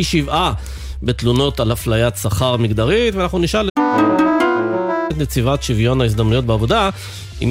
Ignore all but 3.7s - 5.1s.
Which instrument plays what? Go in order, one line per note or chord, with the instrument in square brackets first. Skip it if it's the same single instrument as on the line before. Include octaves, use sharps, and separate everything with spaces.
[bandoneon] B3 [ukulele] D4
[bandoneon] A2
[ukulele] D#4
[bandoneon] F#3
[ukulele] D#4
[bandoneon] E4
[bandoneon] B3 [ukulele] F4
[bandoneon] A2
F#3
E4